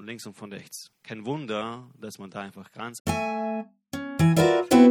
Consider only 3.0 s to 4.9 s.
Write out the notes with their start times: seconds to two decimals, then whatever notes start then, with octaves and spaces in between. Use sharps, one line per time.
3.07 A3 E5 G#5
3.93 C#4
4.19 E3 G#5
4.36 F4 F#4 A#4 B4 D5 E5
4.71 B3 C4 E4 F#4 B4 C5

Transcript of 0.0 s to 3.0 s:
links und von rechts. Kein Wunder, dass man da einfach ganz